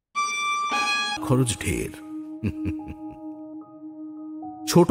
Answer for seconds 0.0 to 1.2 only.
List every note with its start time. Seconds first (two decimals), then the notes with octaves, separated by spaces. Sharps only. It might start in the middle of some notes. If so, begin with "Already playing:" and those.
0.15 D6
0.71 G#5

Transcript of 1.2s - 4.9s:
খরচ ঢের। ছোট